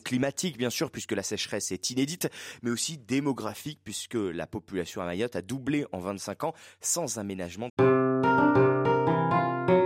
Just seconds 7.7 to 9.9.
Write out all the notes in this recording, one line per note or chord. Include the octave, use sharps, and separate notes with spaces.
C3
A#4
D4
C3
A#4
E3
F4
F#3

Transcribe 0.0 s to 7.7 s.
climatiques bien sûr puisque la sécheresse est inédite mais aussi démographique puisque la population à Mayotte a doublé en 25 ans sans aménagement